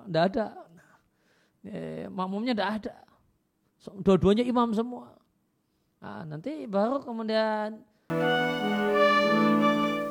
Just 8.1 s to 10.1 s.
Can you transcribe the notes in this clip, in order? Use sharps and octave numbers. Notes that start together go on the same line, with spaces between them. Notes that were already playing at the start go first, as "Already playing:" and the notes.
Already playing: E3 B3 D4
F#5
G#3 D4
D5
E3 A3 D4
D5